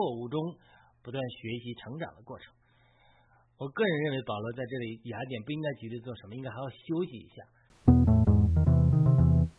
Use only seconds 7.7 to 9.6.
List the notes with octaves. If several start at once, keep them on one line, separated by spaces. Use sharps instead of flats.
E2 B2 B3
A2 A3
E2 G#2 G#3
D#3
E2 C3 E3
D#3
C3
E2 E3